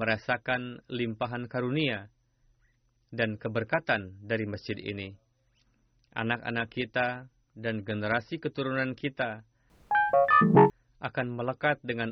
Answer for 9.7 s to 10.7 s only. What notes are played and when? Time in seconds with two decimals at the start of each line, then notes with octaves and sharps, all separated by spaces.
9.91 G#5 G6
10.13 C#5 F5
10.28 D6 D#6 A6
10.41 E3 G3 A3
10.54 C#3 F#3 E4 G#4 A5 A#5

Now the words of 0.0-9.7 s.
merasakan limpahan karunia dan keberkatan dari masjid ini. Anak-anak kita dan generasi keturunan kita